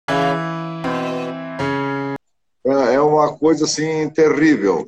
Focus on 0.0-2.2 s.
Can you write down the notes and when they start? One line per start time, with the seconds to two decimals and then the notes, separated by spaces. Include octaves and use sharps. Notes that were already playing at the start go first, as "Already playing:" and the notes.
0.08 C#3 E3 E4
0.84 B2 C4
1.59 C#3 C#4